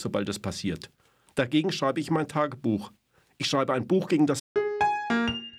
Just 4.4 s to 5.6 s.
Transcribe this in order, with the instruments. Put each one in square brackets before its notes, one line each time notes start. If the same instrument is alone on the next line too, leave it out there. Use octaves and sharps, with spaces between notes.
[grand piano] G#4
G#5
A#3
F7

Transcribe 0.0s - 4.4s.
sobald es passiert. Dagegen schreibe ich mein Tagebuch. Ich schreibe ein Buch gegen das